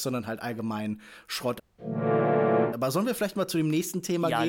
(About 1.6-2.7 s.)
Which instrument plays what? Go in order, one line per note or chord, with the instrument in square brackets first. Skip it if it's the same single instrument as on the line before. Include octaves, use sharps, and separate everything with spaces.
[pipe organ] A#2 D3 E3 F#3 A3 A#3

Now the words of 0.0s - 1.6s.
sondern halt allgemein Schrott.